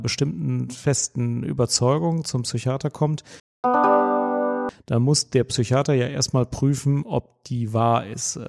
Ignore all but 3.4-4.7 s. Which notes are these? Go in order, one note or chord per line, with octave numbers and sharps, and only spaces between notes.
B3
D4
G3